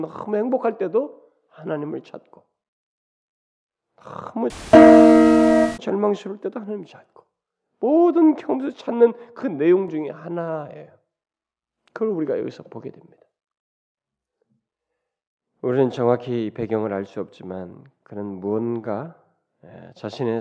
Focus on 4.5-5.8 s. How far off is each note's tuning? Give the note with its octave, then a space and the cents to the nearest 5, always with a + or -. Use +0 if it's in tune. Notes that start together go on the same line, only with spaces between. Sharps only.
A#3 +0 D#4 +30 F5 -45